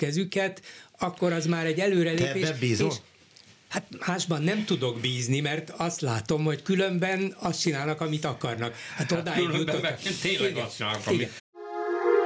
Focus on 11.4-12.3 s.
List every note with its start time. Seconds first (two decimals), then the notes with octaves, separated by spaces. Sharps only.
11.52 F4 G#4
11.82 G4 A#4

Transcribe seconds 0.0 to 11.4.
kezüket, akkor az már egy előrelépés. Te és, Hát másban nem tudok bízni, mert azt látom, hogy különben azt csinálnak, amit akarnak. Hát, hát odáig jutottak. Tényleg igen, azt csinálnak, igen.